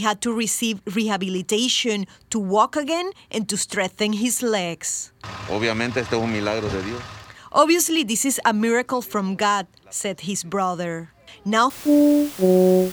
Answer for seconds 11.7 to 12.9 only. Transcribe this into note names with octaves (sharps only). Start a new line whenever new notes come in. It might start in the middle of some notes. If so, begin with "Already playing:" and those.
D4
F#3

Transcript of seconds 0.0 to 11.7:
had to receive rehabilitation to walk again and to strengthen his legs. Obviamente, este es un milagro de Dios. Obviously, this is a miracle from God, said his brother. Now